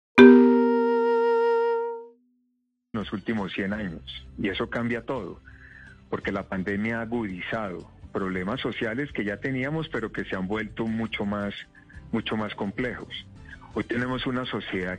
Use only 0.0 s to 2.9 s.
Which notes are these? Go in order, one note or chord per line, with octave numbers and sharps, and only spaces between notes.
B3 G4 A#4